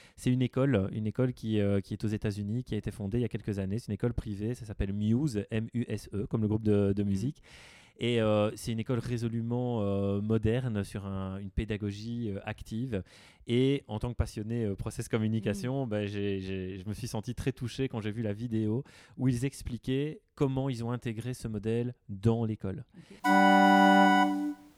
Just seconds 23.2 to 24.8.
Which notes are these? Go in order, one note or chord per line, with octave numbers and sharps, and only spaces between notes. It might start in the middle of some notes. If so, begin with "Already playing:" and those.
G3 D4 F#5 B5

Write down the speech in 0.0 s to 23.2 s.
C'est une école, une école qui, qui est aux États-Unis, qui a été fondée il y a quelques années. C'est une école privée, ça s'appelle Muse, M-U-S-E, comme le groupe de, de mm. musique. Et euh, c'est une école résolument euh, moderne sur une pédagogie euh, active. Et en tant que passionné process communication, mmh. bah, je me suis senti très touché quand j'ai vu la vidéo où ils expliquaient comment ils ont intégré ce modèle dans l'école.